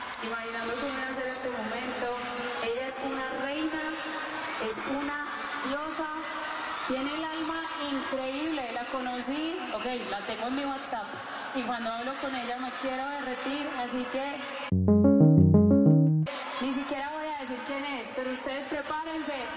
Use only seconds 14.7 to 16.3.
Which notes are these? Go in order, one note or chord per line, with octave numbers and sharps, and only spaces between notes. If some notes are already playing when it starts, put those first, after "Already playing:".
F#2
G#3
C#4
D#3
F#2
G#3
C#4
D#3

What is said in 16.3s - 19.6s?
ni siquiera voy a decir quién es, pero ustedes prepárense,